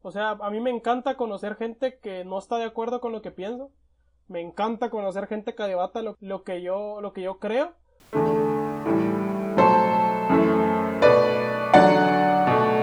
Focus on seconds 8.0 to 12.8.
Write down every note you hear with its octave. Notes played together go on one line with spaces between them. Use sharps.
E2 D3 A3
A2 E3 G3
B2 F#3 A3 A4 C5
F#2 E3 A3
B2 A3 B4 D5
E2 D3 F#3 D5 F#5
B2 A3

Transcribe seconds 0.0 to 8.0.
O sea, a mí me encanta conocer gente que no está de acuerdo con lo que pienso. Me encanta conocer gente que debata lo, lo que yo, lo que yo creo.